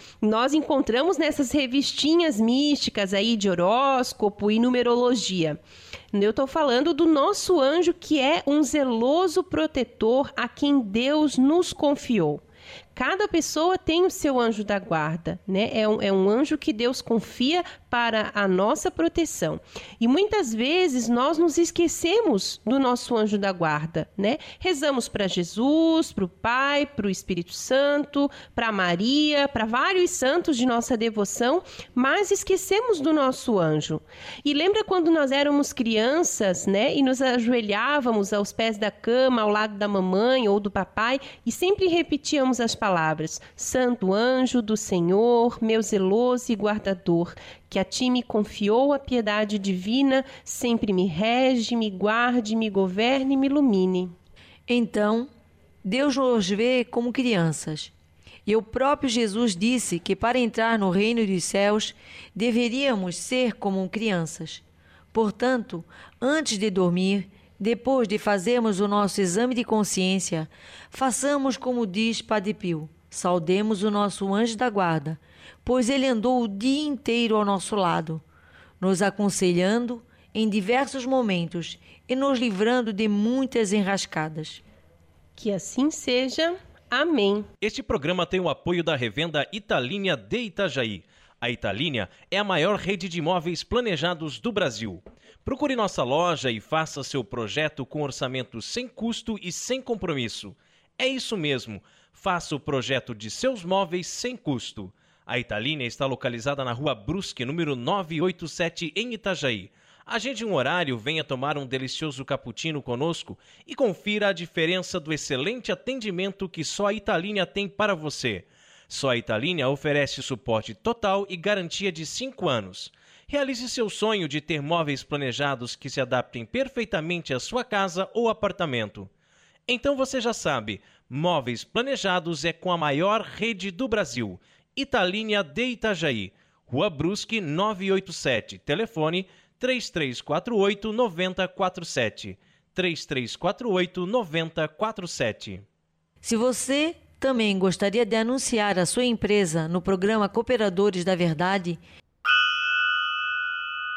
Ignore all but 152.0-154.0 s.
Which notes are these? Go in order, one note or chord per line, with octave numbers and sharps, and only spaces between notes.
D#6 F6 F#6 D#7 E7 F#7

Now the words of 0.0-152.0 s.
Nós encontramos nessas revistinhas místicas aí de horóscopo e numerologia. Eu estou falando do nosso anjo que é um zeloso protetor a quem Deus nos confiou. Cada pessoa tem o seu anjo da guarda, né? É um, é um anjo que Deus confia para a nossa proteção. E muitas vezes nós nos esquecemos do nosso anjo da guarda, né? Rezamos para Jesus, para o Pai, para o Espírito Santo, para Maria, para vários santos de nossa devoção, mas esquecemos do nosso anjo. E lembra quando nós éramos crianças, né? E nos ajoelhávamos aos pés da cama, ao lado da mamãe ou do papai, e sempre repetíamos as palavras Santo anjo do Senhor, meu zeloso e guardador, que a ti me confiou a piedade divina, sempre me rege, me guarde, me governe e me ilumine. Então, Deus nos vê como crianças. E o próprio Jesus disse que para entrar no reino dos céus deveríamos ser como crianças. Portanto, antes de dormir, depois de fazermos o nosso exame de consciência, façamos como diz Padre Pio, saudemos o nosso anjo da guarda, pois ele andou o dia inteiro ao nosso lado, nos aconselhando em diversos momentos e nos livrando de muitas enrascadas. Que assim seja. Amém. Este programa tem o apoio da revenda Italínia de Itajaí. A Italínia é a maior rede de imóveis planejados do Brasil. Procure nossa loja e faça seu projeto com orçamento sem custo e sem compromisso. É isso mesmo, faça o projeto de seus móveis sem custo. A Italínia está localizada na rua Brusque, número 987, em Itajaí. Agende um horário, venha tomar um delicioso cappuccino conosco e confira a diferença do excelente atendimento que só a Italínia tem para você. Só a Italínia oferece suporte total e garantia de 5 anos. Realize seu sonho de ter móveis planejados que se adaptem perfeitamente à sua casa ou apartamento. Então você já sabe, móveis planejados é com a maior rede do Brasil. Italínia de Itajaí, Rua Brusque 987, telefone 3348 9047. 3348 9047. Se você também gostaria de anunciar a sua empresa no programa Cooperadores da Verdade,